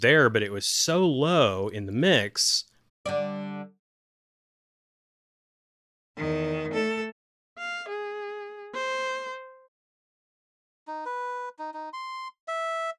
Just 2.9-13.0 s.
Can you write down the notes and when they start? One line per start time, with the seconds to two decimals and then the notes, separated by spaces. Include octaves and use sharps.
3.06 D3 G3 D5
6.16 E2 D#3
6.71 A3 A4
7.59 F5
7.89 G#4
8.74 C5
10.88 D#4
11.06 B4
11.59 D#4
11.74 D#4
11.93 C6
12.48 E5